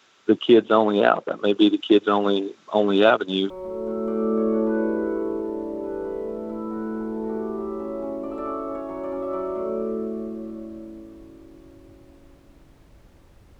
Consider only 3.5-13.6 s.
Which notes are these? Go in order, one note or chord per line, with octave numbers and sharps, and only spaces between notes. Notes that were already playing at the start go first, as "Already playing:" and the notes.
Already playing: F#3
A2
A2
A2 D5
A2
C#5
D4
B4
G3
A2
D4
D4
G3
A4
E3 B4
A2 B4
A3 E4
A2 E4
A2 F#4
E3
A4
A3
F#4
G4
A2
F#3 E5
C#4 E5
C#4
D3 D5
E5
D5
C#4 C#5
C#4
C#5
F#3
D5
C#4
E5
F#3 D5
A2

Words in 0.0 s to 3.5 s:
the kids only out. That may be the kids only only avenue.